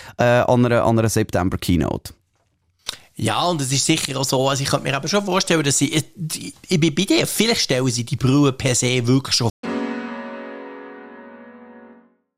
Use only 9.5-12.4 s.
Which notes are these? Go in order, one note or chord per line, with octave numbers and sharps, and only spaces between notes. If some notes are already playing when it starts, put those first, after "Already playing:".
F#2 F#3 G#3 A#3 B3 C#4